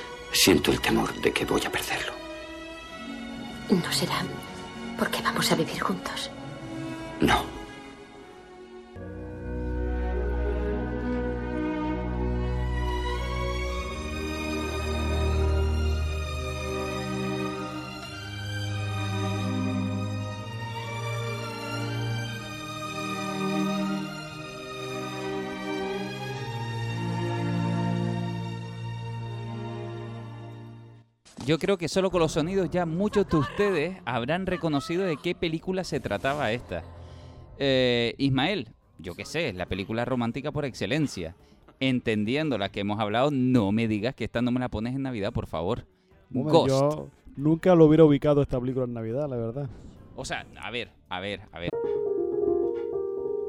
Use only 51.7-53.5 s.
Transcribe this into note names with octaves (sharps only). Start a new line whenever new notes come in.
A#4
G#4
G#4
G4
F4
G#4
G4
F4
A#4
G#4
G4
A#4
G#4